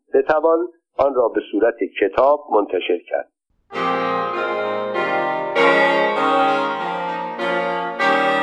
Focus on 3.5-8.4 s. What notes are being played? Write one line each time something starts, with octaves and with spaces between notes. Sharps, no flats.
A#2 F3 G#3 C4 G4
A#2 G#3 C4 F4
D#4
C3 D#3 G3 F4
F3 G#3 C#4 A#4
D#3 G#3 C#4
F4
F3 A#3 C#4
D#4
F3 A#3 C#4 F4
D#3 G3 C#4 G4